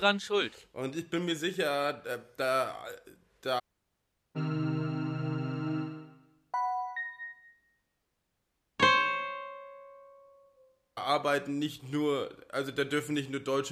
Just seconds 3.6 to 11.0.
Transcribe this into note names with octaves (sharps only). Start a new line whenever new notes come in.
C3 D#3 E6 F6
F#5 B5
A#6
C5 C#5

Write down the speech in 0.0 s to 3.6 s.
dran schuld. Und ich bin mir sicher, da, da,